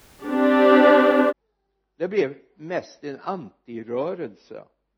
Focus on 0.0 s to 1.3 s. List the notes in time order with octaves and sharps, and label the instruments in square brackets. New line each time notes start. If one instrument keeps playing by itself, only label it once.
[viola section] C4 D4 G4 D5